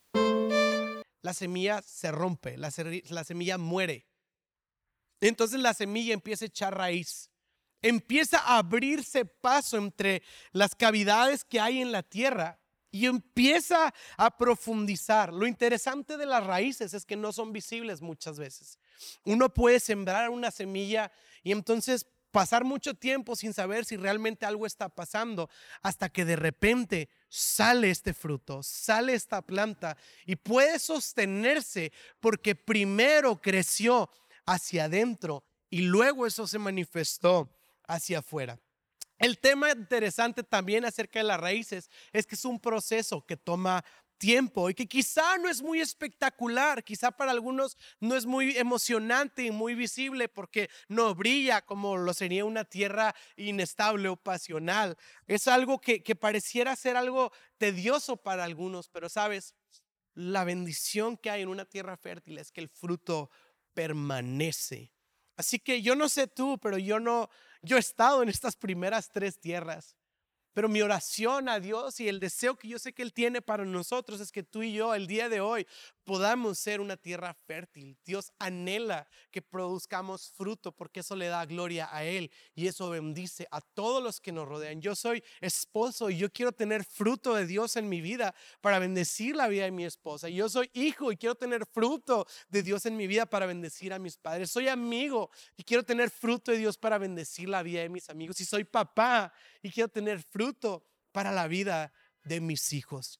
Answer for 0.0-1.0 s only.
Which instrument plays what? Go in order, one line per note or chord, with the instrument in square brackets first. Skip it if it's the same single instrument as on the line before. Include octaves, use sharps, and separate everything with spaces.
[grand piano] A3 [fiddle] C5
[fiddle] D5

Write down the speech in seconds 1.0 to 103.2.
la semilla se rompe, la, semilla muere. Entonces la semilla empieza a echar raíz. Empieza a abrirse paso entre las cavidades que hay en la tierra y empieza a profundizar. Lo interesante de las raíces es que no son visibles muchas veces. Uno puede sembrar una semilla y entonces pasar mucho tiempo sin saber si realmente algo está pasando, hasta que de repente sale este fruto, sale esta planta y puede sostenerse porque primero creció hacia adentro y luego eso se manifestó hacia afuera. El tema interesante también acerca de las raíces es que es un proceso que toma tiempo y que quizá no es muy espectacular, quizá para algunos no es muy emocionante y muy visible porque no brilla como lo sería una tierra inestable o pasional. Es algo que, que pareciera ser algo tedioso para algunos, pero sabes, la bendición que hay en una tierra fértil es que el fruto permanece. Así que yo no sé tú, pero yo no, yo he estado en estas primeras tres tierras. Pero mi oración a Dios y el deseo que yo sé que Él tiene para nosotros es que tú y yo el día de hoy podamos ser una tierra fértil. Dios anhela que produzcamos fruto porque eso le da gloria a Él y eso bendice a todos los que nos rodean. Yo soy esposo y yo quiero tener fruto de Dios en mi vida para bendecir la vida de mi esposa. Yo soy hijo y quiero tener fruto de Dios en mi vida para bendecir a mis padres. Soy amigo y quiero tener fruto de Dios para bendecir la vida de mis amigos. Y soy papá y quiero tener fruto para la vida de mis hijos.